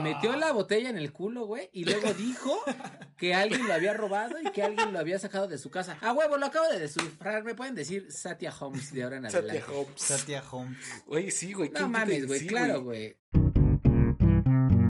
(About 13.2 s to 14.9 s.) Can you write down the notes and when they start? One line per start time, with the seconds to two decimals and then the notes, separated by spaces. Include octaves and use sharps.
13.34 D1 B1 F#2 D#3
13.55 G1 C#2 B2 D3
13.85 D1 C2 A#2 C#3
14.20 B1 G2 E3
14.46 C3
14.70 F#2 A#2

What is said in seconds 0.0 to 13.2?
metió la botella en el culo, güey. Y luego dijo que alguien lo había robado y que alguien lo había sacado de su casa. A huevo, lo acabo de descifrar. Me pueden decir Satya Holmes de ahora en adelante. Satya Hobbs. Satya Holmes. Güey, sí, güey. No ¿quién te- mames, güey, sí, claro, güey.